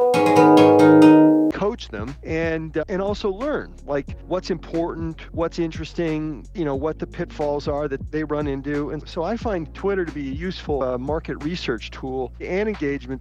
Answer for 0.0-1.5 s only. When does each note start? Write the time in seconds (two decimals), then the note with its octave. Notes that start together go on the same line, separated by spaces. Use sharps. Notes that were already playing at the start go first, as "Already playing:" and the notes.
Already playing: B3
0.14 G#2 C#4
0.26 G#3
0.35 D#3 B3
0.57 G#2 C#4
0.79 D#3 D#4
1.02 D#4